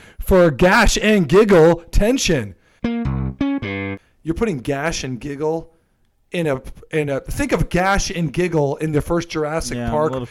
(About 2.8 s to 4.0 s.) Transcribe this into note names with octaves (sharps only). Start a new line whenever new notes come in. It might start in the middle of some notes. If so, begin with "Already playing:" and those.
A#3
C2
C#4
G2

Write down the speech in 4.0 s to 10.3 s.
You're putting gash and giggle in a in a think of Gash and Giggle in the first Jurassic Yeah, Park